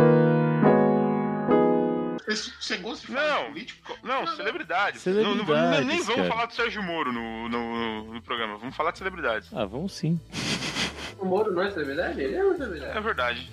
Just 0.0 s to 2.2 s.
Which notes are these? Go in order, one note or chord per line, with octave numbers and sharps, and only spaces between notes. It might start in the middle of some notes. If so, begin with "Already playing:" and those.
Already playing: D#3 A#3 F4 B4
G#3 B3 F#4 C#5
F3 B3 D#4 G#4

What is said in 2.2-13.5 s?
Você, você gosta de falar Não. de político? Não, Não, celebridades. Celebridades, Não, não- nem vamos cara. falar do Sérgio Moro no, no, no programa. Vamos falar de celebridades. Ah, vamos sim. O Moro não é celebridade? Ele é uma celebridade. É verdade.